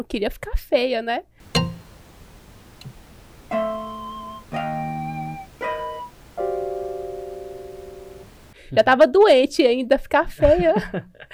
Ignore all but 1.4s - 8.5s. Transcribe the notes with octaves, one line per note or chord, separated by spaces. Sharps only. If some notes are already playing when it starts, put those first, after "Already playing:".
C5 A#5
A3 E5 F5 C6
D#2 D#5 F5 G5
A#4 B4 D#5 B5
F#4 G4 C5 D5 F5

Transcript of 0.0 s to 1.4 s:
queria ficar feia, né?